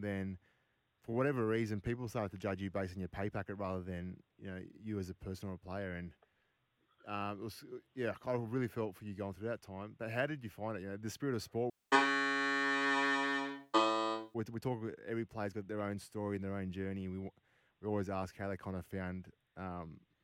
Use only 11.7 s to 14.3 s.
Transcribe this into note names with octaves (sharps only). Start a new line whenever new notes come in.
C#3
A2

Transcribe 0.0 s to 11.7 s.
then for whatever reason people started to judge you based on your pay packet rather than you know you as a person or a player, and um, it was yeah I really felt for you going through that time. But how did you find it? You know the spirit of sport.